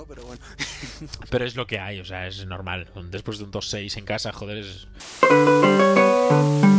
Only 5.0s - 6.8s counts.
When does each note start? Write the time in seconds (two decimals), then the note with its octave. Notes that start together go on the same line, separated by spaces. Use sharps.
5.23 C5
5.30 D3 B4
5.47 B4
5.63 G3 C5
5.79 C#5
5.96 B3 C#5
6.30 D3
6.63 G3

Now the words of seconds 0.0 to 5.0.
Pero bueno. Pero es lo que hay, o sea, es normal. Después de un 2-6 en casa, joder, es.